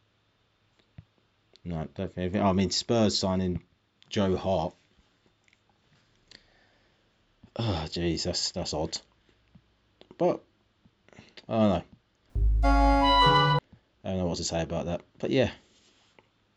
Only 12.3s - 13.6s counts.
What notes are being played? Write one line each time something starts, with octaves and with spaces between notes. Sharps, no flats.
G#1
C#4 F5
B5
D3 G#4 B4 D6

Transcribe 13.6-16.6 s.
I don't know what to say about that. But yeah.